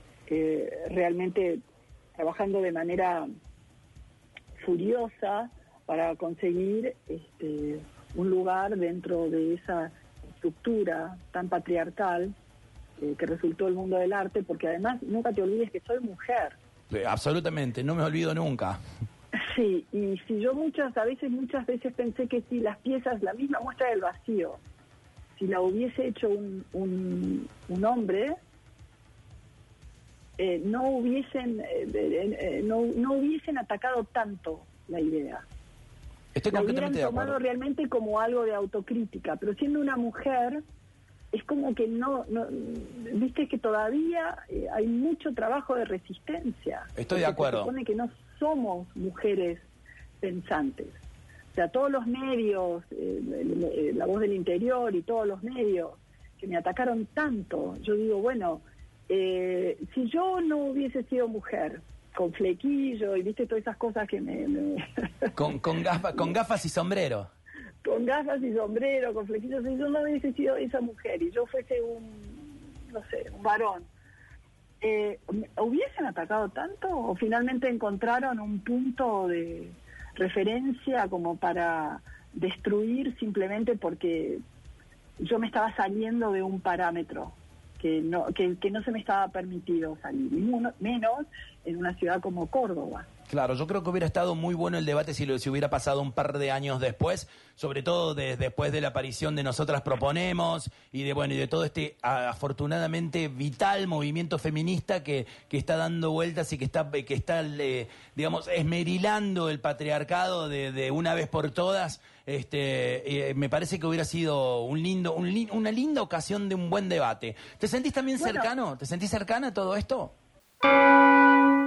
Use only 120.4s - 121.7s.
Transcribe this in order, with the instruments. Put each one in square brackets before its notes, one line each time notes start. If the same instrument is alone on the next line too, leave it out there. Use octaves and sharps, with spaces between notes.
[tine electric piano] C#4 D6 [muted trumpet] B4